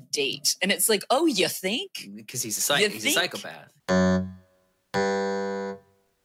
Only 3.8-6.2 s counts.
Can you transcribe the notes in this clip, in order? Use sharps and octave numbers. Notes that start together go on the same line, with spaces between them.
F#2
G2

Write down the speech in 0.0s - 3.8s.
date, and it's like, oh, you think, Because he's a psych- You he's a psychopath.